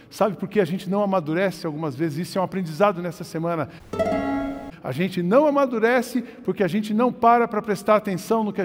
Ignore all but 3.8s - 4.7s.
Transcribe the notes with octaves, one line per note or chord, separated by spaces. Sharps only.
A4
E5
F5
C#4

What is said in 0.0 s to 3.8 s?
Sabe por que a gente não amadurece algumas vezes? Isso é um aprendizado nessa semana.